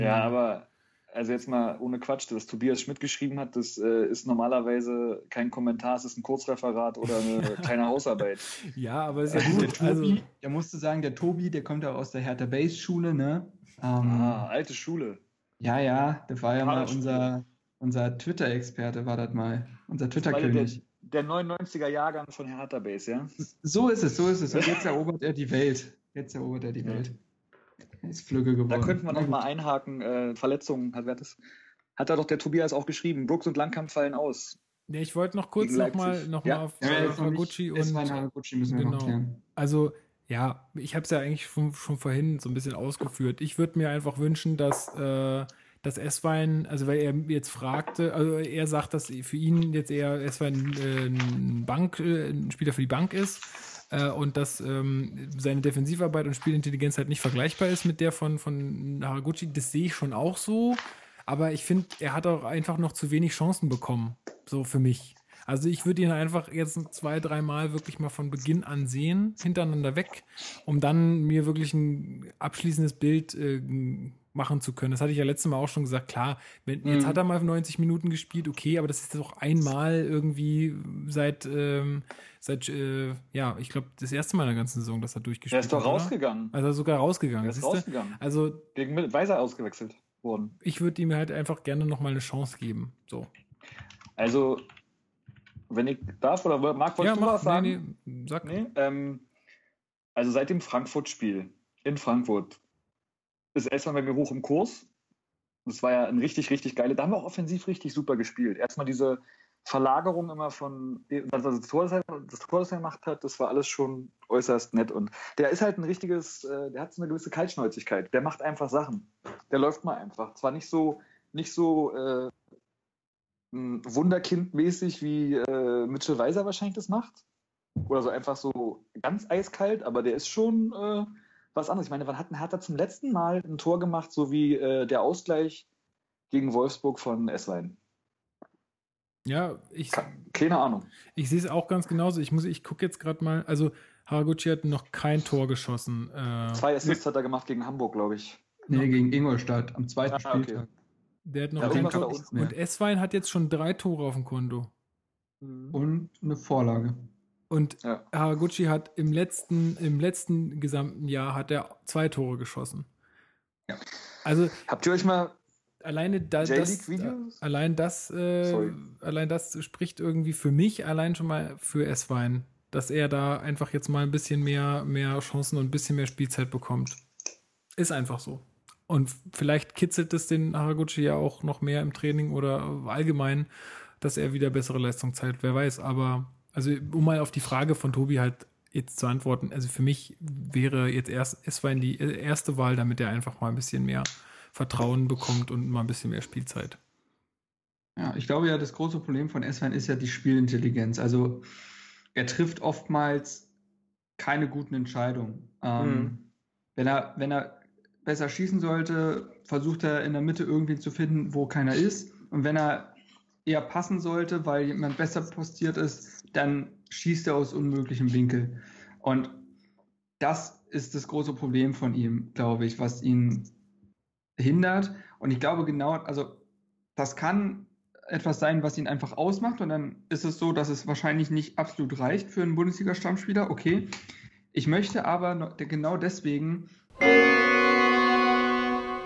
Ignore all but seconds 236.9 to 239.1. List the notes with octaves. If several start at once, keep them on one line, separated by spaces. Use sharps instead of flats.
A#3 B3 C#4 F#4 C5 C7